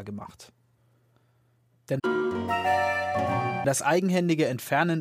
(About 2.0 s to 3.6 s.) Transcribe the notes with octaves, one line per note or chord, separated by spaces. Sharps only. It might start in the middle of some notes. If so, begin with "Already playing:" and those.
A#3 D#4 F#4 B5 F6
F#2 A#4
F5 A#5 E6 E7
D5 F#5 E7
A2 F#3 C#4 D5 F#5 C#6
B2 F#3 G5 A#5